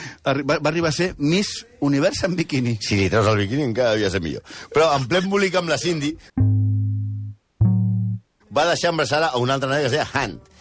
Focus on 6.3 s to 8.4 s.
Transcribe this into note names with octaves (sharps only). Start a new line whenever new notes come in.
G#2 C4
A2 F#3